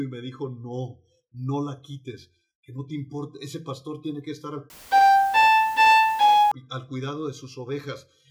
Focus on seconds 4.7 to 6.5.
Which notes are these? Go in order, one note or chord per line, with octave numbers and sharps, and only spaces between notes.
G5
A5
A5
G#5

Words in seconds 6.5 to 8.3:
al, cuidado de sus ovejas,